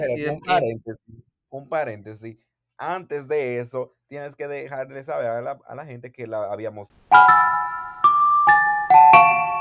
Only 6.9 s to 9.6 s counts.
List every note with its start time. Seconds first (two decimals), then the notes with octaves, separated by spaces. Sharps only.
7.12 F#5 G#5 B5 F6
7.28 E6 A6
8.04 D6
8.47 G#5 A6
8.90 F#5 A5
9.13 F5 C#6 D7 E7